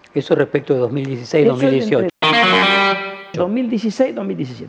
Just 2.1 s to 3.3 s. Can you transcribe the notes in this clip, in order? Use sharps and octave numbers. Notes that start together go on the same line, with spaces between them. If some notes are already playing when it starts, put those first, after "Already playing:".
D#3
A#3
F#3
F#2
G3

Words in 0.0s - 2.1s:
Eso respecto de 2016-2018.